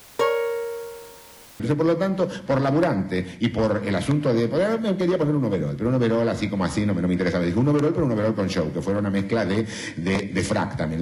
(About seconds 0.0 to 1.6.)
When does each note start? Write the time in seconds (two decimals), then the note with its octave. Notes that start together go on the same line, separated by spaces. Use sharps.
0.19 A#4 C#5